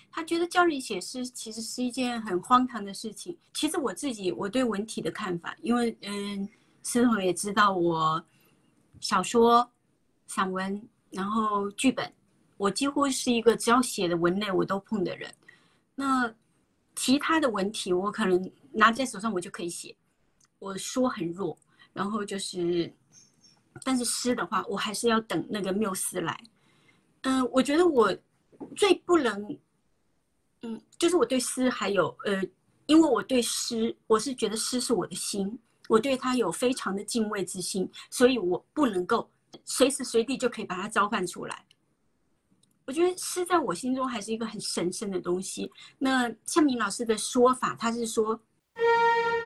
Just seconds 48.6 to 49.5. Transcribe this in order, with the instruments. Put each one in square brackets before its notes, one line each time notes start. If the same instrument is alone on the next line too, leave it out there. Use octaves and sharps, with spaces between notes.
[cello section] A#4